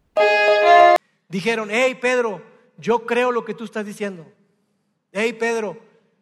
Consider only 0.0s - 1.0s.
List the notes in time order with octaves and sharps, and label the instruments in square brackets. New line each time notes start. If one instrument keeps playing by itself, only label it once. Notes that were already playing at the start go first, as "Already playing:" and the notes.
[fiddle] G#4 [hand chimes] D#5
[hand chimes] D#5
[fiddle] F4
[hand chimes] D#5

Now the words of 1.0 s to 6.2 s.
dijeron, hey Pedro, yo creo lo que tú estás diciendo. Hey Pedro,